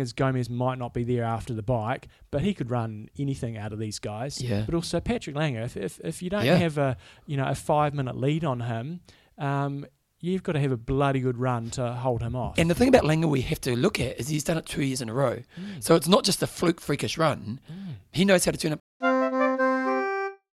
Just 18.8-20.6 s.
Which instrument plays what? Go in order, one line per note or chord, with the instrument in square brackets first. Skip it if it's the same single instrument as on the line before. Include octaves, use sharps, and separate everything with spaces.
[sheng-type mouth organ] C4 F5
E5
C4
D5
C4 C5
G4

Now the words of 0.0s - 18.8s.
is Gomez might not be there after the bike, but he could run anything out of these guys. Yeah. But also Patrick Lange, if if, if you don't Yeah. have a you know a five minute lead on him, um, you've got to have a bloody good run to hold him off. And the thing about Langer we have to look at is he's done it two years in a row. So it's not just a fluke, freakish run. He knows how to turn up